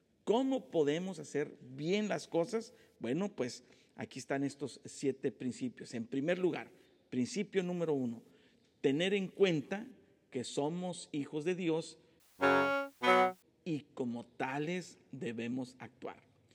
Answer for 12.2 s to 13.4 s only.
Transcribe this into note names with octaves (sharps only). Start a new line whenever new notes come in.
F#2 C#3 F#3 C#4
B2 F#3 B3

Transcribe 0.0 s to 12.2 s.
¿Cómo podemos hacer bien las cosas? Bueno, pues Aquí están estos siete principios. En primer lugar, principio número uno, tener en cuenta que somos hijos de Dios